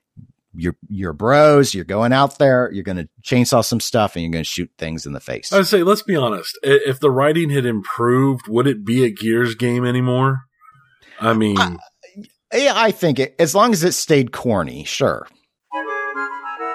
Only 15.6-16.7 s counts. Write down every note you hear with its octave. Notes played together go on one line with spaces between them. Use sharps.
D#4 C#5 G#5 B5
G#4 A4 C#5 D6
C#4 G#4 C6 F6
B5
G#5 A#5 E6
E4 A#4 F#5 E6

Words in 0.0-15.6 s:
your your bros. You're going out there. You're going to chainsaw some stuff, and you're going to shoot things in the face. I say, let's be honest. If the writing had improved, would it be a Gears game anymore? I mean, uh, yeah, I think it, as long as it stayed corny, sure.